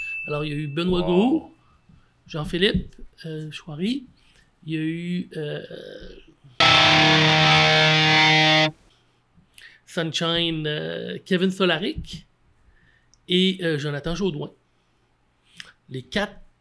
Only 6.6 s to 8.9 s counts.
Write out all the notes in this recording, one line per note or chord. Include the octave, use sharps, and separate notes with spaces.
D#3 E5